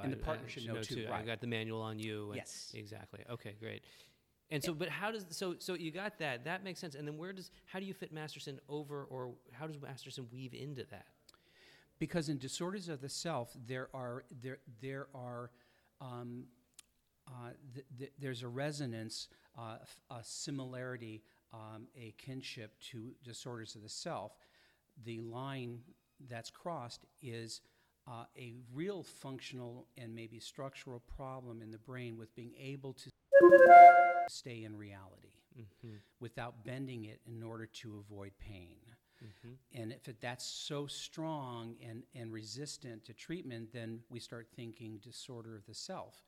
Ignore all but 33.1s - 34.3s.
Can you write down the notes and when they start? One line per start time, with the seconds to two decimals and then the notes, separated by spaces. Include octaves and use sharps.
33.33 C#5
33.42 F4
33.50 C#5
33.59 C5
33.68 F5